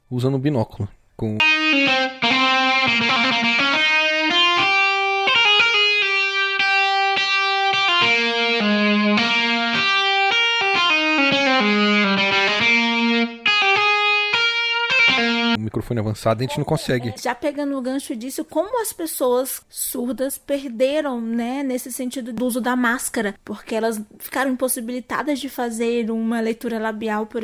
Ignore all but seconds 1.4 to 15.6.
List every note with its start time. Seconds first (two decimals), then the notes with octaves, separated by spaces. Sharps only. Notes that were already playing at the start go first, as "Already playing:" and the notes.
Already playing: D#4
1.73 C#4
1.87 C4
2.23 A#3
2.30 C4
2.88 A#3
3.01 A#3
3.09 C4
3.16 A#3
3.24 C4
3.32 A#3
3.44 A#3
3.59 C#4
3.74 D#4
4.31 F4
4.59 G4
5.27 C5
5.36 A#4
5.45 G#4
5.59 A#4
5.74 G#4
6.02 G4
6.60 G4
7.17 G4
7.74 G4
7.89 F4
8.02 A#3
8.61 G#3
9.17 A#3
9.75 G4
10.32 A#4
10.61 G4
10.75 F4
10.90 D#4
11.18 C#4
11.32 C#4
11.47 C4
11.60 G#3
12.04 G3
12.18 G3
12.32 G3
12.47 G#3
12.61 A#3
13.47 G#4
13.61 G4
13.75 G#4
14.33 A#4
14.90 C5
15.00 A#4
15.10 C4
15.18 A#3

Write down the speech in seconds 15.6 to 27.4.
o microfone avançado, a gente não consegue. Já pegando o gancho disso, como as pessoas surdas perderam, né, nesse sentido do uso da máscara, porque elas ficaram impossibilitadas de fazer uma leitura labial, por